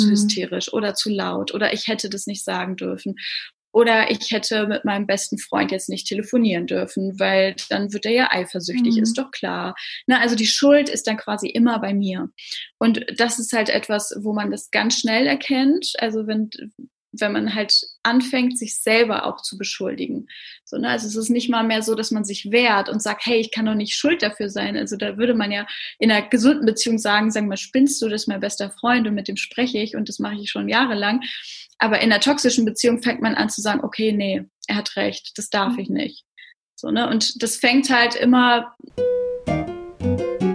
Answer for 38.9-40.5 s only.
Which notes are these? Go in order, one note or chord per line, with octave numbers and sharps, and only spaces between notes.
B4
D2 D#3 D#4 D5 F5
F4
F#2 B3
F4 B4 C5
F#3 C#4 F#4 G4